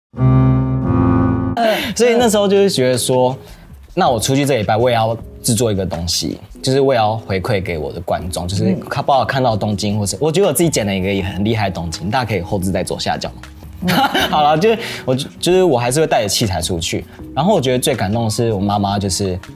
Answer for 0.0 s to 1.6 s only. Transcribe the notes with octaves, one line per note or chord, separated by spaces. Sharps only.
C#2 C3
A1 F2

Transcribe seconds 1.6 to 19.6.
所以那时候就是觉得说，那我出去这礼拜，我也要制作一个东西，就是我也要回馈给我的观众，就是他帮我看到东京，或是我觉得我自己剪了一个也很厉害的东京，大家可以后置在左下角。好了，就是我就是我还是会带着器材出去，然后我觉得最感动的是我妈妈，就是